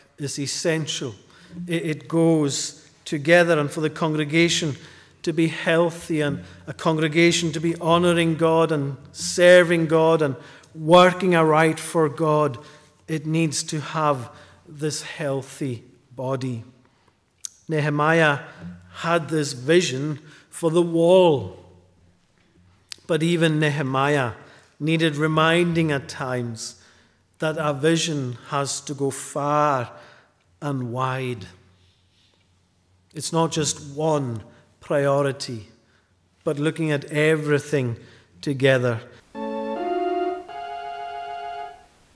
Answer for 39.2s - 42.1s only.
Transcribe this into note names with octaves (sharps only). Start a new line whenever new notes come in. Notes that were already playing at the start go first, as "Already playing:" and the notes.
A3 C#4 A5
D#4 F4 F#4 F5
G#4 F5 F#5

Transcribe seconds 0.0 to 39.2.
is essential. It goes together, and for the congregation to be healthy and a congregation to be honoring God and serving God and working aright for God, it needs to have this healthy body. Nehemiah had this vision for the wall. But even Nehemiah needed reminding at times that our vision has to go far and wide. It's not just one priority, but looking at everything together.